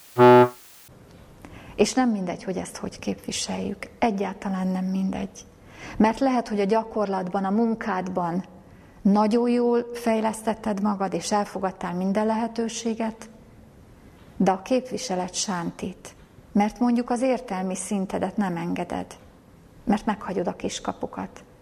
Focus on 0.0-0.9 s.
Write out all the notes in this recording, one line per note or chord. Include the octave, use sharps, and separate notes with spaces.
B2